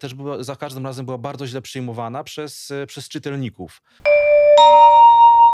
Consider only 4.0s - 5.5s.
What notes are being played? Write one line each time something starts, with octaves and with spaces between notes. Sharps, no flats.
D5
A#5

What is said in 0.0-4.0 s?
też była, za każdym razem była bardzo źle przyjmowana przez, y, przez czytelników,